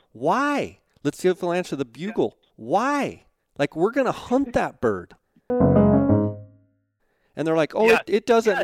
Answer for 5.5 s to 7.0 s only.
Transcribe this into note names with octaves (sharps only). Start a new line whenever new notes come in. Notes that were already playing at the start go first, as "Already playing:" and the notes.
Already playing: B3
F#1
G#3
C#4
G#2